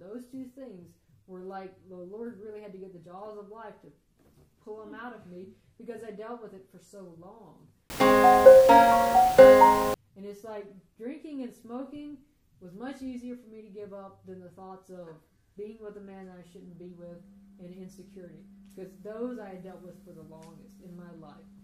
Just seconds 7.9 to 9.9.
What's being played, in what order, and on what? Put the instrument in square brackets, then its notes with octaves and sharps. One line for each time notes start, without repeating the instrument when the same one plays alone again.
[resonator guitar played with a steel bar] G#3 C4 [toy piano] C#6
[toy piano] F#5
C5
[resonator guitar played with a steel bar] A#3 C#4 [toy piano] A#5
[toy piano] C#6
F#5
[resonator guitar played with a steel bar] G#3 C4 [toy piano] C5
[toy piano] A#5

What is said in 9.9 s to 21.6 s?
And it's like drinking and smoking was much easier for me to give up than the thoughts of being with a man that I shouldn't be with and insecurity. Because those I had dealt with for the longest in my life.